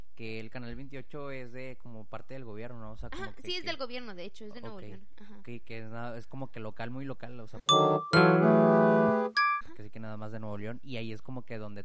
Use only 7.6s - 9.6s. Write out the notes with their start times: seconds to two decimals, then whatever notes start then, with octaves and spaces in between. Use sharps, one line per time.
7.69 D3 D#3 F#3 D6
8.13 E3 F#3 F4 A4 C#5 F6
8.41 A3 G4 G#4 B4
9.37 D6 G#6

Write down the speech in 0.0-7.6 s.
que el canal 28 es de como parte del gobierno, ¿no? O sea, como Ajá, que, sí, es que, del gobierno, de hecho, es de Nuevo okay, León. Ajá. Que, que es, nada, es, como que local, muy local, o sea,